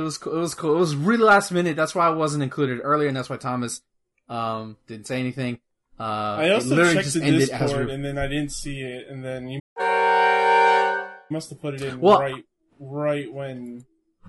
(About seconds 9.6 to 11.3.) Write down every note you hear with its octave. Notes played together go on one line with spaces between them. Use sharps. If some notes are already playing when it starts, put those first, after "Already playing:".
G3 A#4 C5 C#5 F#5 G5